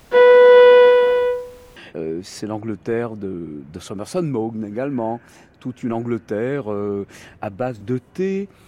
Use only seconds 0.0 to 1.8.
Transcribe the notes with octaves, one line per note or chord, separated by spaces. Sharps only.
B4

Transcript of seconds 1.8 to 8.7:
Euh, c'est l'Angleterre de, de Somerson Maugham également. Toute une Angleterre euh, à base de thé,